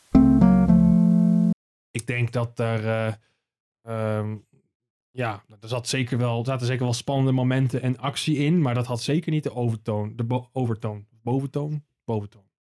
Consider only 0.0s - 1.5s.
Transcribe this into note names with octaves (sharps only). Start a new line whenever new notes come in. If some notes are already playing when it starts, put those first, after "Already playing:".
C#2 C#3 A3 C4
F#3 A#3
F3 A3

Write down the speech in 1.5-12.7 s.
Ik denk dat er, eh, ehm, ja, er zat zeker wel, er zaten zeker wel spannende momenten en actie in, maar dat had zeker niet de overtoon, de bo- overtoon, boventoon, boventoon,